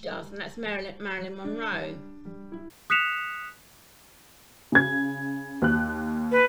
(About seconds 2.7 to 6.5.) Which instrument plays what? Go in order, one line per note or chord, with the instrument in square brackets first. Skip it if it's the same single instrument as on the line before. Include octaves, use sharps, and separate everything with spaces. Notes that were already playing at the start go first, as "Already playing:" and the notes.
[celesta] D#6 F#6 B6 C#7 E7 F7
[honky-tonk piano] C#3 G#6
D#2 F#6
[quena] B4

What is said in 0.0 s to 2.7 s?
does, and that's Marilyn, Marilyn Monroe,